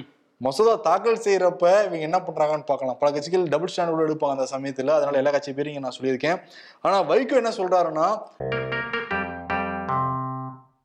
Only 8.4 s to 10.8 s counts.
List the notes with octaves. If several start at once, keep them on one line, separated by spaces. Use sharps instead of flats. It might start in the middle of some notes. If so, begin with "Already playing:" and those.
Already playing: C2
A#3 A#4
A#3 A#4
A#3 A#4
F2 G3 G4
F2 G3 G4
C3